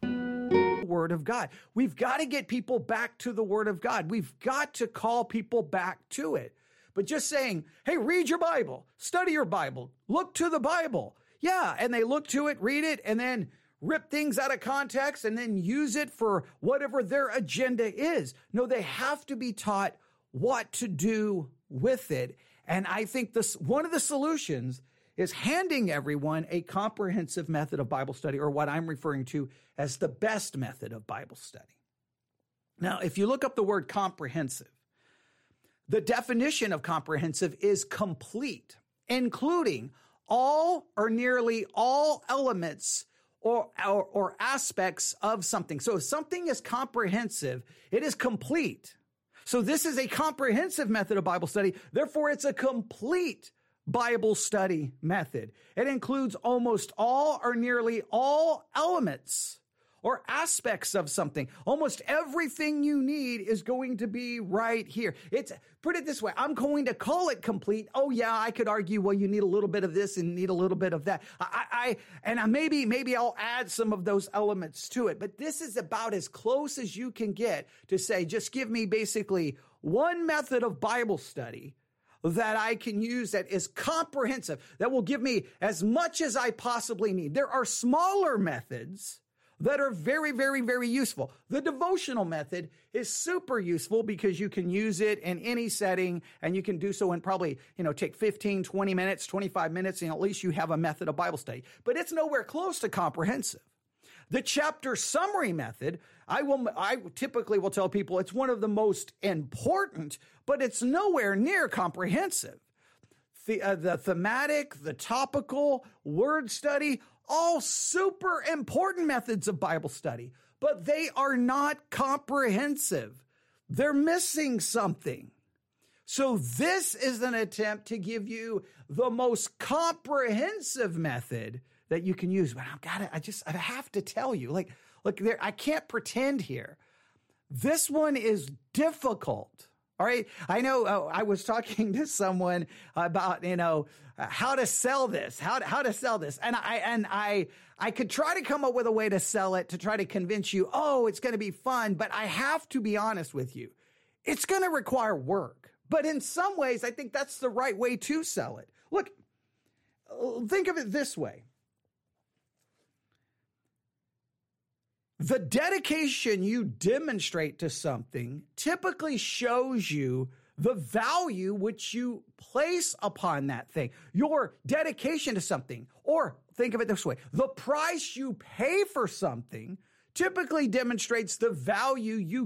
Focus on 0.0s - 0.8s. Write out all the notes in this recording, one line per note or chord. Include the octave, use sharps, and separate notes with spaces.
B3
F#4 A#4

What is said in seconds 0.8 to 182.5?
word of God. We've got to get people back to the word of God. We've got to call people back to it. But just saying, hey, read your Bible, study your Bible, look to the Bible. Yeah. And they look to it, read it, and then rip things out of context and then use it for whatever their agenda is. No, they have to be taught what to do with it. And I think this, one of the solutions is handing everyone a comprehensive method of Bible study, or what I'm referring to as the best method of Bible study. Now, if you look up the word comprehensive, the definition of comprehensive is complete, including all or nearly all elements or, or, or, aspects of something. So if something is comprehensive, it is complete. So this is a comprehensive method of Bible study. Therefore, it's a complete Bible study method. It includes almost all or nearly all elements or aspects of something. Almost everything you need is going to be right here. It's, put it this way. I'm going to call it complete. Oh yeah, I could argue, well, you need a little bit of this and need a little bit of that. I, I and maybe, maybe I'll add some of those elements to it, but this is about as close as you can get to say, just give me basically one method of Bible study that I can use that is comprehensive, that will give me as much as I possibly need. There are smaller methods that are very, very, very useful. The devotional method is super useful because you can use it in any setting and you can do so in probably, you know, take 15, 20 minutes, 25 minutes, and at least you have a method of Bible study. But it's nowhere close to comprehensive. The chapter summary method, I will, I typically will tell people it's one of the most important, but it's nowhere near comprehensive. The, uh, the thematic, the topical, word study, all super important methods of Bible study, but they are not comprehensive. They're missing something. So this is an attempt to give you the most comprehensive method that you can use. But I've got to, I just, I have to tell you, like, look there, I can't pretend here. This one is difficult. All right. I know uh, I was talking to someone about, you know, how to sell this, how to, how to sell this. And I, and I, I could try to come up with a way to sell it to try to convince you, oh, it's going to be fun. But I have to be honest with you. It's going to require work. But in some ways, I think that's the right way to sell it. Look, think of it this way. The dedication you demonstrate to something typically shows you the value which you place upon that thing, your dedication to something, or think of it this way, the price you pay for something typically demonstrates the value you